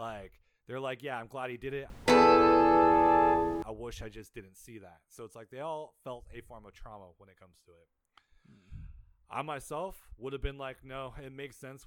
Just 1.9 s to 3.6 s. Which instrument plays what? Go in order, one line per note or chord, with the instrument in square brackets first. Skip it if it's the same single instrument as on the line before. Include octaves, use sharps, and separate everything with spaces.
[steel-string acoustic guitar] E2 [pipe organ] G#4 [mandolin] A4 B4 [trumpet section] D5 A5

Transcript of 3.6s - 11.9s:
I wish I just didn't see that. So it's like they all felt a form of trauma when it comes to it. Hmm. I myself would have been like, no, it makes sense.